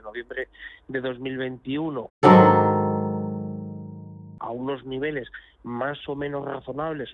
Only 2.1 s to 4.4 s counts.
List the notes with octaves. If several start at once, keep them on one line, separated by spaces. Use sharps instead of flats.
G#2 D#3 F#3 A4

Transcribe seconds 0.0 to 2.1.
noviembre de 2021